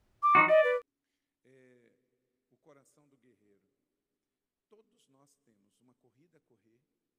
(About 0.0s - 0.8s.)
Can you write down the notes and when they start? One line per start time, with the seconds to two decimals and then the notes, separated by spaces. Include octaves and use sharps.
0.23 D6
0.35 F3 D#4 F#4
0.48 D5 D#5
0.64 B4